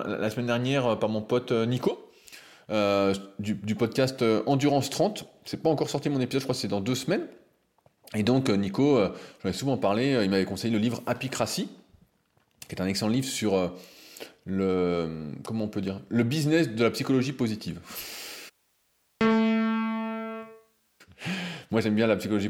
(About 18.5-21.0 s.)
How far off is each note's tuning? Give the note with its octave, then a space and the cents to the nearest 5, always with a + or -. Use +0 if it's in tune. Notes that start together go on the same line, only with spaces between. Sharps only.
A3 +15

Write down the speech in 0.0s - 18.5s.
la semaine dernière par mon pote Nico. Euh, du, podcast Endurance 30. C'est pas encore sorti mon épisode, je crois que c'est dans deux semaines. Et donc Nico, j'en ai souvent parlé, il m'avait conseillé le livre Apicratie, qui est un excellent livre sur le comment on peut dire le business de la psychologie positive.